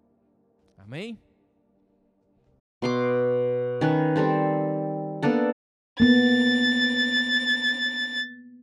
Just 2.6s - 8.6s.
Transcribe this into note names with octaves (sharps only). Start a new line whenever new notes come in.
B2 C6 D6
D#3 C#4 B4
G3 C4 A4 C5
A#3 B3 D4 A4
A#3 B3 A6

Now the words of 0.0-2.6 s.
Amém?